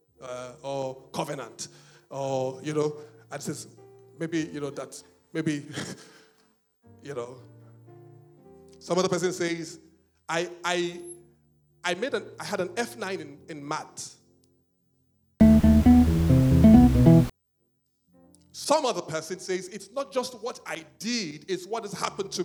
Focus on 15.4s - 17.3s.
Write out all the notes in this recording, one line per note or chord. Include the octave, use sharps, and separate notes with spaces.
D#2 A3
D#2 A3
D#2 B3
E2
C3
E2
A3
C2 B3
B2
E3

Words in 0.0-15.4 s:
uh, or Covenant, or you know, and says maybe you know that maybe you know. Some other person says, I I I made an I had an F9 in, in math.